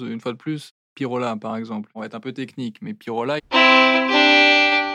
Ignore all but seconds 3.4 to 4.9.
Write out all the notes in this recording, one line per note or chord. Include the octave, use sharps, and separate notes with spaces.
C4 E4
D4 G4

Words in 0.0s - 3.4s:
Une fois de plus, Pyrola, par exemple, on va être un peu technique, mais Pyrola,